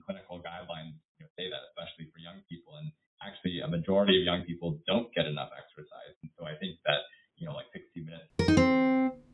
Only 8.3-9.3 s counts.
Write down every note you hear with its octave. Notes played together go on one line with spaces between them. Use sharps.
A#4
D#4
C4